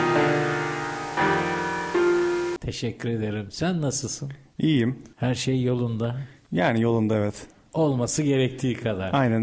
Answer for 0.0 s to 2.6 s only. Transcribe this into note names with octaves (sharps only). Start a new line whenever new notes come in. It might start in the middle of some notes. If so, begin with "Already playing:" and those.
Already playing: B1 B2 D#3 F3 G3 D#4 F4
D3 D4
F2 D#3 G3
F3 F4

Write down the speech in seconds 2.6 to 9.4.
Teşekkür ederim. Sen nasılsın? İyiyim. Her şey yolunda. Yani yolunda evet. Olması gerektiği kadar. Aynen